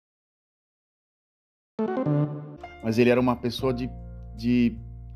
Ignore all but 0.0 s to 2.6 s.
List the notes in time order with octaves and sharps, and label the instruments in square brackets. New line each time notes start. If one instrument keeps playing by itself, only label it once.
[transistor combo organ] A3
F#4
C4
D3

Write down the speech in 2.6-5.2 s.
mas ele era uma pessoa de, de,